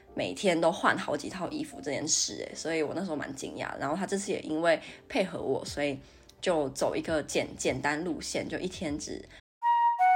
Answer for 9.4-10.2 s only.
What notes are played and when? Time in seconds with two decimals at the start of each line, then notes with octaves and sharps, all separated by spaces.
9.63 A#5
9.99 F#5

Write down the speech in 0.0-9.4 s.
每天都换好几套衣服这件事，诶，所以我那时候蛮惊讶。然后他这次也因为配合我，所以就走一个简简单路线，就一天只